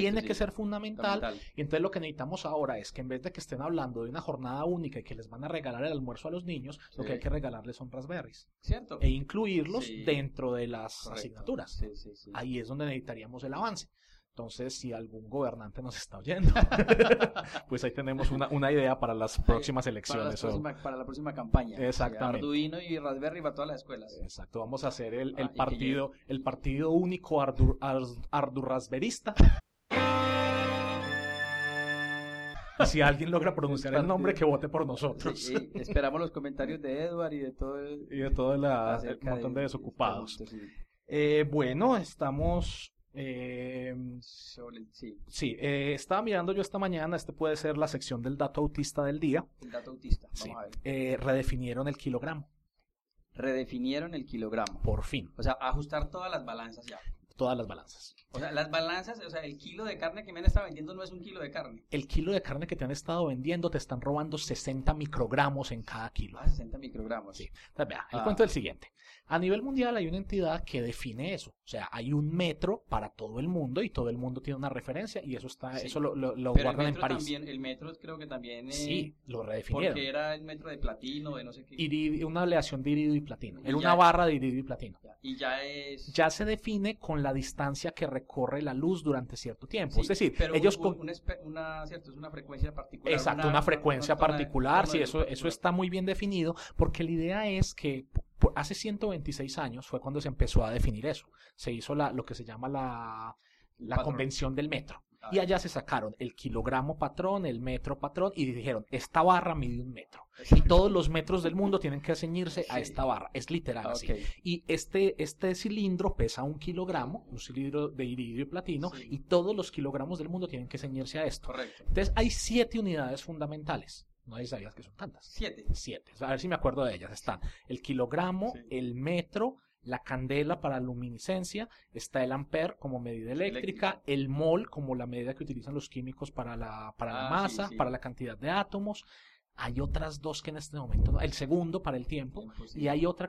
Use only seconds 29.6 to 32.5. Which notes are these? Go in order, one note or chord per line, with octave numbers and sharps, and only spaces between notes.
G2 D#3 C4 D4 D#6
D3 A6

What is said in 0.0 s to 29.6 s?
tiene sí. que ser fundamental. Fundamental. Y entonces lo que necesitamos ahora es que en vez de que estén hablando de una jornada única y que les van a regalar el almuerzo a los niños, lo que hay que regalarles son Raspberries. ¿Cierto? E incluirlos Sí. dentro de las Correcto. asignaturas. Ahí es donde necesitaríamos el avance. Entonces, si algún gobernante nos está oyendo, pues ahí tenemos una, una idea para las próximas para, elecciones. o- próxima, para la próxima campaña. Exactamente. Arduino y Raspberry para todas las escuelas. Exacto, vamos a hacer el, el Ah, que partido, el partido único ardur, ars- ardurrasberista.